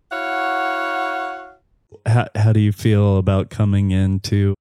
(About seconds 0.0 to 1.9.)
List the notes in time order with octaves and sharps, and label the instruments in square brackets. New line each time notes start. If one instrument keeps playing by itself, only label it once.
[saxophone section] E4 F#4 C#5 F5 F#5